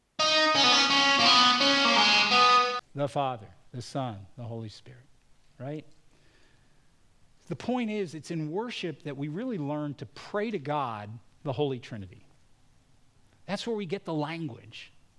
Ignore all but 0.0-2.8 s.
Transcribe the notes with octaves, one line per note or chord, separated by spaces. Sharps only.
D#4
C#4
B3
C#4
C#4
A#3
B3
C#4
A#3
G#3
B3